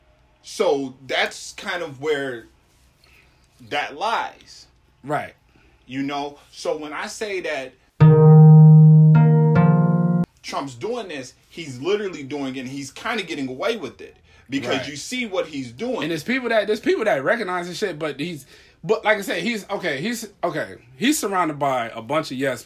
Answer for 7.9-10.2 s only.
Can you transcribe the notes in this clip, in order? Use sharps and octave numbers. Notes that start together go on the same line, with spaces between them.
D#3
A#3
F3